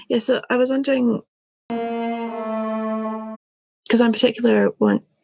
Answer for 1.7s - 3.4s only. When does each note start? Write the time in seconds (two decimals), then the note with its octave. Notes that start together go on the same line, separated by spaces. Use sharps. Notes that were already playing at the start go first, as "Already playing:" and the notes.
Already playing: A#3
2.32 A3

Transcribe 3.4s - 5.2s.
because I'm particular one